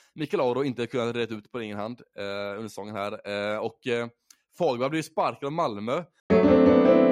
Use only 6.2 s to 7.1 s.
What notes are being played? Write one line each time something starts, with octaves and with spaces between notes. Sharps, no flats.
F#3 A3
D4
A3 C4
B3 D4
C4 E4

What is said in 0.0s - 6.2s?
Mikael Aro inte kunnat reda ut på egen hand eh, under säsongen här. Eh, och eh, Fagervall blev sparkad av Malmö